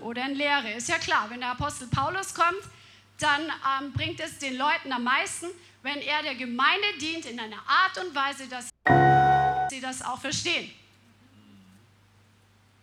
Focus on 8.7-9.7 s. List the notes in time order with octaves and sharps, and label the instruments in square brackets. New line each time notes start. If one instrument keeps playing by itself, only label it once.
[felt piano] C#2 A#6 [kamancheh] F#5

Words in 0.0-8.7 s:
oder in Lehre? Ist ja klar, wenn der Apostel Paulus kommt, dann ähm, bringt es den Leuten am meisten, wenn er der Gemeinde dient in einer Art und Weise, dass